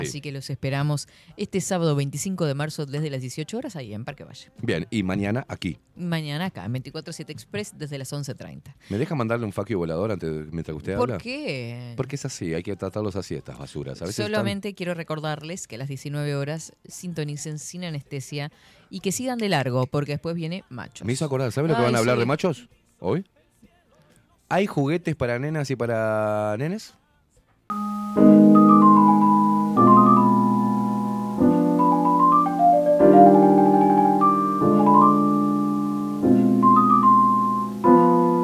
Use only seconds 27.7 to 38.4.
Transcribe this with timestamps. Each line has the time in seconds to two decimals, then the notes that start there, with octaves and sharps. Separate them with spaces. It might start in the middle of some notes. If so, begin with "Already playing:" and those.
Already playing: G#3 D#6
28.16 D#3 G#3 B3
28.55 D#6
28.69 D6
28.82 C6
28.96 B5
29.08 G#5
29.21 B5
29.76 B2 G#3 C4 F4 D6
29.87 C6
29.97 D#6
30.06 D6
30.17 B5
31.38 F3 B3 D4
31.79 B5
31.92 G#5
32.05 B5
32.19 C6
32.32 D6
32.46 G5
32.59 F5
32.73 D5
32.86 D5
32.99 D#3 G3 D4 F4 D5
33.13 F5
33.26 G5
33.34 G#5
33.42 G5
33.50 G#5
33.58 G5
33.66 G#5
33.74 G5
33.81 G#5
33.90 G5
33.97 G#5
34.05 G5
34.21 D6
34.61 D3 G#3 D4 F4
34.79 G#5
34.86 B5
34.94 C6
35.02 D6
36.23 B2 G#3 C4 F4
36.63 C6
36.76 D#6
36.90 D6
37.03 C6
37.84 F3 B3 F4 B5